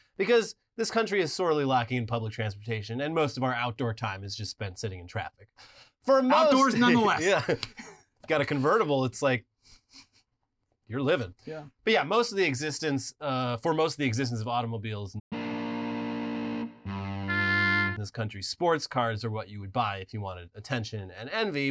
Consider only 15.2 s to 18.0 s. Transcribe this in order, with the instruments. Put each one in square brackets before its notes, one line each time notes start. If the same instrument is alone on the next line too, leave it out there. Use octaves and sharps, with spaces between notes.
[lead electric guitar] A#3 D4
G2
[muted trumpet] F4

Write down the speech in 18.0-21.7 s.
this country, sports cars are what you would buy if you wanted attention and envy.